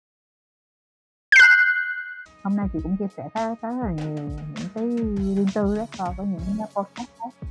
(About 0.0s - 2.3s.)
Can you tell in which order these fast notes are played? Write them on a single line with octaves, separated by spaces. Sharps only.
G6 C7 F#6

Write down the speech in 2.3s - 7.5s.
Hôm nay chị cũng chia sẻ khá, khá là nhiều những cái riêng tư đó so với những cái podcast khác.